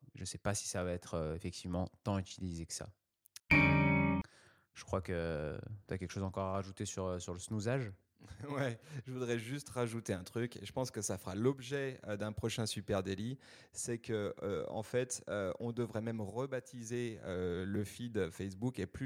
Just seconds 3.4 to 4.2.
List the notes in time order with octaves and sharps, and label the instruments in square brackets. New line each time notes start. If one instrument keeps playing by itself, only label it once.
[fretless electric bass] F2 [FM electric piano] D3 [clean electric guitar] G3 C#4 D#4 [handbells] D7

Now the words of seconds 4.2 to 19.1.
Je crois que tu as quelque chose encore à rajouter sur, euh, sur le snoozage? Ouais, je voudrais juste rajouter un truc. Et je pense que ça fera l'objet euh, d'un prochain super délit. C'est que, euh, en fait, euh, on devrait même rebaptiser le feed Facebook et plus